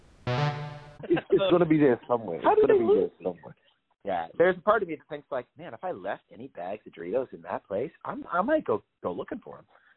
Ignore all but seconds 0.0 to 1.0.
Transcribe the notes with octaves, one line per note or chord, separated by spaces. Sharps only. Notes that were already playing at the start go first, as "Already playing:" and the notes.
B2
D3